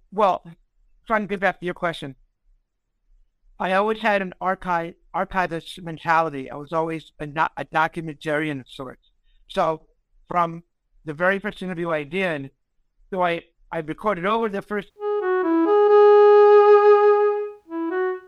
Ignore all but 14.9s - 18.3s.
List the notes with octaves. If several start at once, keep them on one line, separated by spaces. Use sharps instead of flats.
G#4
F#4
E4
G#4
G#4
E4
F#4